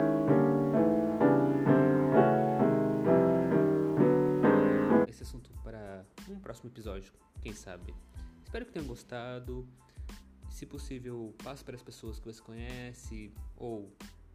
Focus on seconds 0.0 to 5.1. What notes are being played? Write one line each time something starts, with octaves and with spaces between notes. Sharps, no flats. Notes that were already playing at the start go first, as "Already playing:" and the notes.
Already playing: D#3 G#3 C#4 E4
D3 G3 A#3 C#4
G#2 E3 A3
C#3 E3 G3 B3 D4
F#2 D3 G3 C4
C#3 E3 A3 C#4 F#4
C3 D#3 G#3
F2 C3 E3 G3
F#2 D#3 G3
D3 F#3 B3
G2 D#3 G#3 C4 D#4
A2 E3 G#3 B3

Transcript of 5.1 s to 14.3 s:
esse assunto para um próximo episódio, quem sabe. Espero que tenham gostado. Se possível, passe para as pessoas que você conhece ou